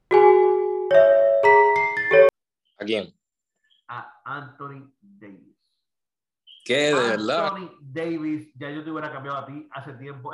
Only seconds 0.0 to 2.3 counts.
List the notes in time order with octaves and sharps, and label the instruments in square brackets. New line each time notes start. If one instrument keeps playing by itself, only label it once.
[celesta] F#4 G#4 G#5
C#5 E5
G#4 A#5 B6
C7
A6
G4 A4 C#5